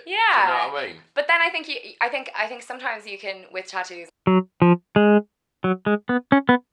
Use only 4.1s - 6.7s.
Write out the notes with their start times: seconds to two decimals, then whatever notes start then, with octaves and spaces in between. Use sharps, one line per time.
4.27 F#3
4.62 F3
4.96 G#3
5.64 F#3
5.86 G#3
6.09 B3
6.32 C#4
6.49 B3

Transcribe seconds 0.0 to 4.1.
Yeah. Do you know what I mean? But then I think you, I think I think sometimes you can with tattoos.